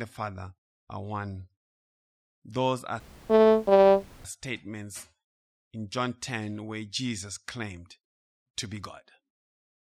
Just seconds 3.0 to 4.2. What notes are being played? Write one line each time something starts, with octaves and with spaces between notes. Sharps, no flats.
A3
G3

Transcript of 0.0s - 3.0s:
the Father are one. Those are